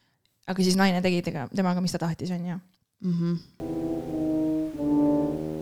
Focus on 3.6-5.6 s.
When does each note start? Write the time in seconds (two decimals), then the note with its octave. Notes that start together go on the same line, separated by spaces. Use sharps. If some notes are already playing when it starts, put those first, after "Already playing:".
Already playing: E2 C3 D#3 E3 E4
4.04 D#3 D#4
4.75 D#2 D3 D#3 D4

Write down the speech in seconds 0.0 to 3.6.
aga siis naine tegi temaga, mis ta tahtis, onju mm -hmm